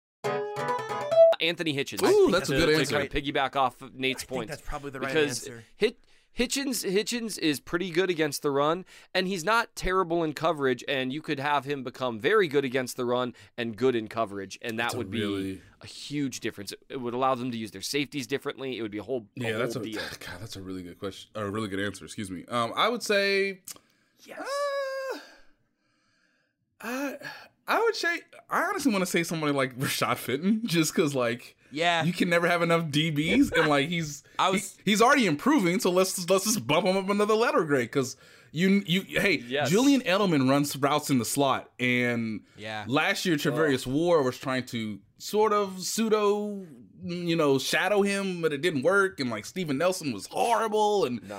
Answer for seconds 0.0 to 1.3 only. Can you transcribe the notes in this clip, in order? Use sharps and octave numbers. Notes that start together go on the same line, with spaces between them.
D3 G#3 B3 G#4
D3 G#3 B3
B4
A4
A2 G#3 B3 G#4
D5
E5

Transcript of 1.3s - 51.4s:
Uh, Anthony Hitchens. Ooh, that's, that's, a good answer. Kind of piggyback off of Nate's point. That's probably the right because answer. Hit, Hitchens Hitchens is pretty good against the run, and he's not terrible in coverage. And you could have him become very good against the run and good in coverage, and that that's would really... be a huge difference. It, it, would allow them to use their safeties differently. It would be a whole a yeah. Whole that's a deal. God. That's a really good question. Or a really good answer. Excuse me. Um, I would say yes. Uh, I I would say I honestly want to say somebody like Rashad Fenton, just because like Yeah. you can never have enough DBs, and like he's I was- he- he's already improving. So let's let's just bump him up another letter grade because you you hey Yes. Julian Edelman runs routes in the slot, and Yeah. last year Charvarius oh. War was trying to sort of pseudo you know shadow him, but it didn't work, and like Steven Nelson was horrible, and